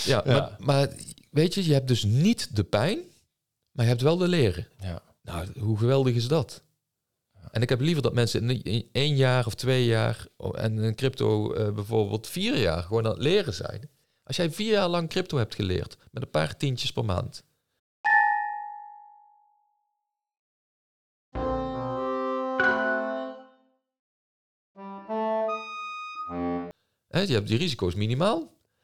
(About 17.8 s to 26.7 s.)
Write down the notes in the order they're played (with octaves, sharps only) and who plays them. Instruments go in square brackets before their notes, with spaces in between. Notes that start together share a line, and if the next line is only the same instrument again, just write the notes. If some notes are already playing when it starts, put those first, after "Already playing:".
[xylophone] G#5 A5 A6 A#6
[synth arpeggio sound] A#1 [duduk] D3 [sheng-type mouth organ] C4
[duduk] B2
G4
[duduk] A3 [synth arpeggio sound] F#4 B5 [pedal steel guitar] F#6
[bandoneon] G3
A3
D#6
F2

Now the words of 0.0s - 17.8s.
Ja, Ja. Maar, maar weet je, je hebt dus niet de pijn, maar je hebt wel de leren. Ja. Nou, hoe geweldig is dat? En ik heb liever dat mensen in- één jaar of twee jaar oh, en een crypto bijvoorbeeld vier jaar gewoon aan het leren zijn. Als jij vier jaar lang crypto hebt geleerd met een paar tientjes per maand,